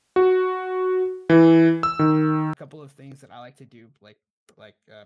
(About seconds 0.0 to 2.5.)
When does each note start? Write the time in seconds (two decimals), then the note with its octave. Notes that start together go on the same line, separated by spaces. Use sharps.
0.16 F#4
1.30 E3
1.83 E6
1.99 D#3